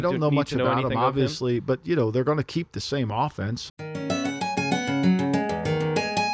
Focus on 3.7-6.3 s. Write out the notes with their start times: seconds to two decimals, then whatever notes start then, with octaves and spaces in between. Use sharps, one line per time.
3.79 D#3
3.95 C#4
4.10 B3 E5
4.24 C#3 F#5
4.41 F#3 G#5
4.57 C#3 G#5
4.71 B3 F#5
4.87 C#3
5.03 F#3
5.19 C#3
5.33 G#3
5.49 E2
5.65 D#3
5.80 E2
5.96 G#3 G#5
6.17 G#5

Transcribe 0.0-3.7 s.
I don't do, know much know about him, obviously, but you know they're going to keep the same offense.